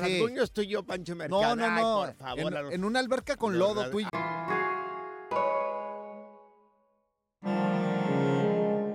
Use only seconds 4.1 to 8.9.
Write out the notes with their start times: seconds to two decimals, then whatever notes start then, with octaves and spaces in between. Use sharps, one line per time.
4.13 E3 F4
4.48 F#4 G#4 F5
5.31 G#3 B4 C#5
7.45 D3 D#3 F3 G3 A3
8.07 C#3
8.41 G#3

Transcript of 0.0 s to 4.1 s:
rasguños tú y yo, Pancho Mercado. No, no, Ay, no. por favor. en, a los- en una alberca con lodo, tú y yo.